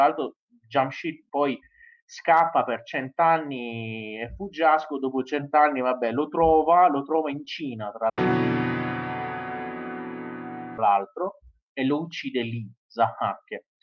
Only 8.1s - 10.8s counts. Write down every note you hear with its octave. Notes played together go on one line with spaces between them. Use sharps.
F2 B2 D3 E3 F#3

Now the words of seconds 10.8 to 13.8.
l'altro e lo uccide lì Zahak.